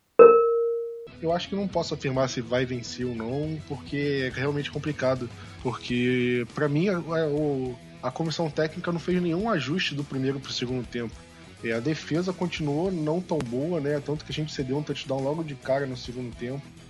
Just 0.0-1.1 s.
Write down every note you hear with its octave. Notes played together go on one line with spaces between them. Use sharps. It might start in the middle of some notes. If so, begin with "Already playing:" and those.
A#4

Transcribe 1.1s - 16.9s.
Eu acho que não posso afirmar se vai vencer ou não, porque é realmente complicado. Porque para mim a, a, comissão técnica não fez nenhum ajuste do primeiro para o segundo tempo. E a defesa continuou não tão boa, né? Tanto que a gente cedeu um touchdown logo de cara no segundo tempo.